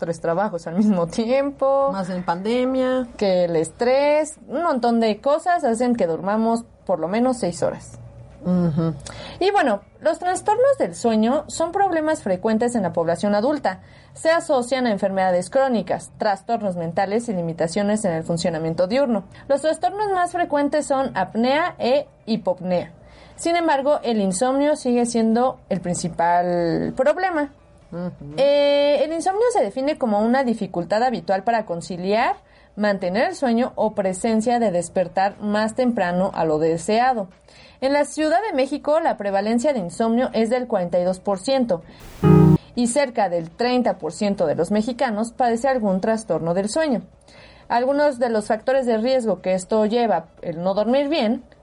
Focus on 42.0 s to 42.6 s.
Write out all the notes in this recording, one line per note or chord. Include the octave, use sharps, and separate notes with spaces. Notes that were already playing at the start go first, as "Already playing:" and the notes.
F#2 D#3 F#3 G#4